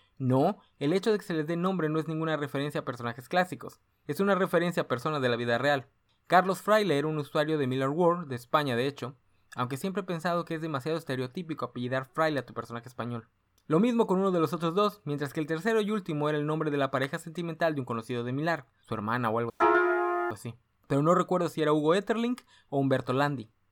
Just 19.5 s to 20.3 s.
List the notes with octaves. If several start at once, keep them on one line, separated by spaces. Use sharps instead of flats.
E4 F4 G#4 A#4
F4